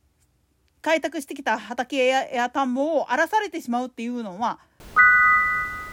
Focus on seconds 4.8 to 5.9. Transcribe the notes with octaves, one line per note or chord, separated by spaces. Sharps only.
D#6 F#6 B6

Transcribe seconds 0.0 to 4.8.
開拓してきた畑や田んぼを荒らされてしまうっていうのは